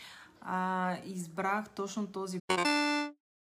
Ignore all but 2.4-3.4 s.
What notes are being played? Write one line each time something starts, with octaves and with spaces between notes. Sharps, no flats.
F#3
F3
D4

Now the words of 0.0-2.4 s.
а, избрах точно този